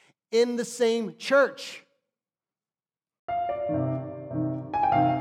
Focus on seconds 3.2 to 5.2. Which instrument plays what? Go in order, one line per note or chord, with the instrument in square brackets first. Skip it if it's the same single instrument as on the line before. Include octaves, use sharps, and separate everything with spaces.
[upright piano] F5
D5
D#3
C3
C3 D#3
G#5
G5
C3 D#3 F5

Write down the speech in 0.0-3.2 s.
In the same church.